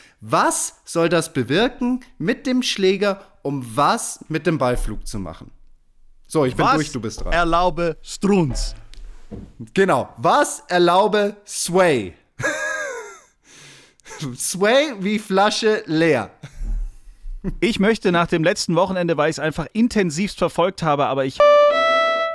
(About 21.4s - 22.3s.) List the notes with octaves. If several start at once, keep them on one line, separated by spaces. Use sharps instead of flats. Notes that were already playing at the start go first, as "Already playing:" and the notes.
Already playing: D5
E5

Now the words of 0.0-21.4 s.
Was soll das bewirken mit dem Schläger, um was mit dem Ballflug zu machen? So, ich bin Was durch, du bist dran. erlaube Strunz? Genau. Was erlaube Sway? Sway wie Flasche leer. Ich möchte nach dem letzten Wochenende, weil ich es einfach intensivst verfolgt habe, aber ich